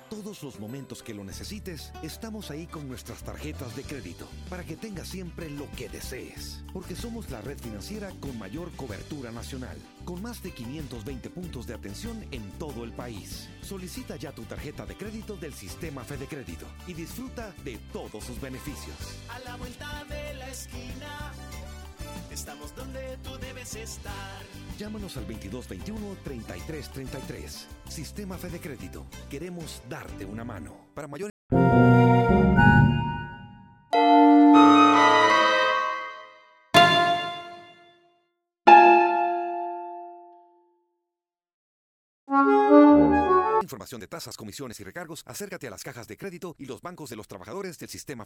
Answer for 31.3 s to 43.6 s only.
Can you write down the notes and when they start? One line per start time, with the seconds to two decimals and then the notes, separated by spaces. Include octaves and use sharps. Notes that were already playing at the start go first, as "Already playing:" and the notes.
31.52 C3 F3 A#4 F5
31.71 B2 F#3
32.29 C#2 F#3 G#3
32.57 D1 G1 A#2 G#5 A#5 F#6
33.93 D4 A#4 F5
34.54 A2 D#6
34.94 D#5 B5
35.30 C5 C#6
36.74 F4 F5
38.67 F4 G#5 A5
42.30 C#4
42.47 G#4
42.69 D4
42.90 D#2
43.12 G#5
43.27 F#4
43.43 A4